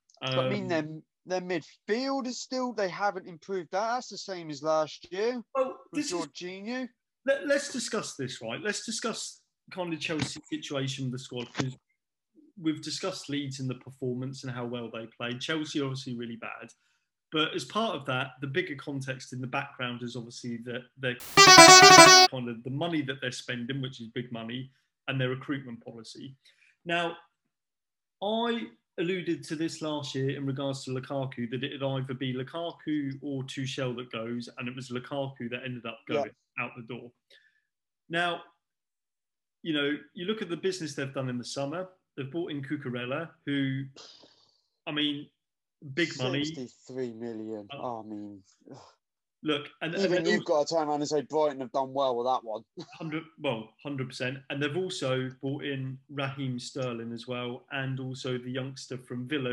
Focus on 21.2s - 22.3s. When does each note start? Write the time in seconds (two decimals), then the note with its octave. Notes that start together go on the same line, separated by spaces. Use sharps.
21.37 G4
21.47 F#4
21.58 E4
21.68 F#4
21.82 G4
21.90 F#4
21.98 E4
22.06 F#4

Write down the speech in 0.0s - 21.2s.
Um, I mean, um, their their midfield is still they haven't improved. That that's the same as last year. Well, this Jorginho. Is, let, let's discuss this, right? Let's discuss kind of Chelsea situation with the squad because we've discussed Leeds and the performance and how well they played. Chelsea obviously really bad. But as part of that, the bigger context in the background is obviously that they're